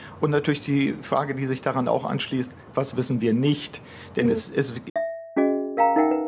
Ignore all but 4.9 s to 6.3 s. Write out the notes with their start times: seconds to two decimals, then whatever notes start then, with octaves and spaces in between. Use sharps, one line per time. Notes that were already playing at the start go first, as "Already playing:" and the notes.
4.96 E5
5.37 C#4 F#4 G#4 D#5
5.77 A#4 F5 G5 A#5
5.96 D#4 A#4 E5 F#5 G5
6.11 B4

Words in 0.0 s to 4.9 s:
Und natürlich die Frage, die sich daran auch anschließt, was wissen wir nicht? Denn es, es